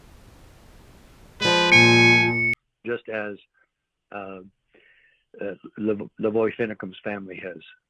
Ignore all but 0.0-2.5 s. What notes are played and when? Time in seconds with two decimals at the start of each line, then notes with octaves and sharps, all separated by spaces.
1.41 F3 G#3 B4
1.72 A#2 G#5 C#7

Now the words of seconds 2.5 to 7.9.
just as uh, uh, Lavoy Finicum's family has